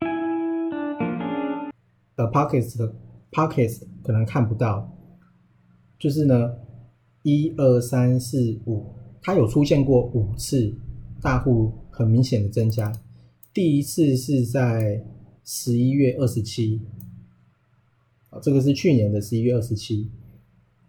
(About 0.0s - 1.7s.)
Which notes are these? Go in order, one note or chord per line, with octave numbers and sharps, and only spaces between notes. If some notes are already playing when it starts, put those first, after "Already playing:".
E4 G#5
D4
F3 A#3
C#4 D4 G#4